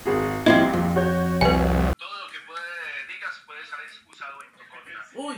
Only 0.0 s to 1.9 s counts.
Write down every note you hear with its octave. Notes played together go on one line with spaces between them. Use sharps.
G#1 F#4 G#4
A#1 A#2 F3 G3 C4 E4 D#5
F2
F#4 C#5 G6
C2 B4 G#5